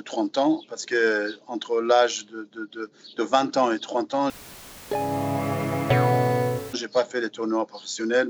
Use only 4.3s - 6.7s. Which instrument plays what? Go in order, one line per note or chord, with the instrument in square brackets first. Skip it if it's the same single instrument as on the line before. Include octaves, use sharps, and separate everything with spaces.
[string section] G#2 C#3 E3 [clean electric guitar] G#4 D5 G#5
[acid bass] B2 [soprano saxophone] B3 [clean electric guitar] A4 C#5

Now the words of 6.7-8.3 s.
j'ai pas fait les tournois professionnels.